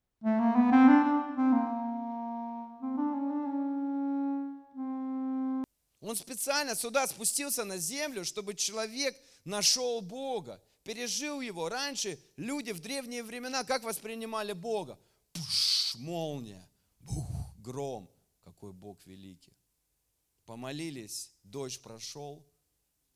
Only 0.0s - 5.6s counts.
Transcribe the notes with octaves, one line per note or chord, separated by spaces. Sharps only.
A3
A#3
B3
C4
D4
D4
C4
A#3
C4
D4
C#4
D4
C#4
C4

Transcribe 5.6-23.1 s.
Он специально сюда спустился на землю, чтобы человек нашел Бога пережил его. Раньше люди в древние времена как воспринимали Бога? Пуш, молния, бух, гром. Какой Бог великий. Помолились, дождь прошел,